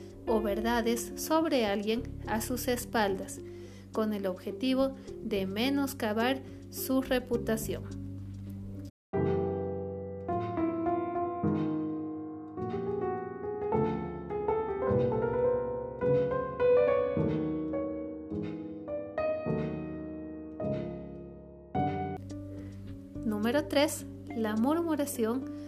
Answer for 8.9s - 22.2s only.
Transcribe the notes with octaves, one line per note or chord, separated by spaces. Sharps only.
F#2 C#3 E3 A3 G4
A2 F#3 A3 F4
E4
F4
F4
G#2 D#3 G#3
A#2 F3 A3 F#4
G4
G#4
F#4
G#4
G#4
D2 C#3 F3 A3 A4
G#4
A4
G4
C5
C2 A#2 G3 B4
A4
A#4
B4
C5
D2 C#3 F#3 B4
C5
B4
D5
C#5
D#2 D#3 F#3 A3
C#5
G#2 E3 G#3
D5
D#5
D#2 D#3 F#3 A3
C#2 C#3 F3 A3 D#5
F#2 D3 G3 F#5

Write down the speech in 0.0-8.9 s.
o verdades sobre alguien a sus espaldas, con el objetivo de menoscabar su reputación.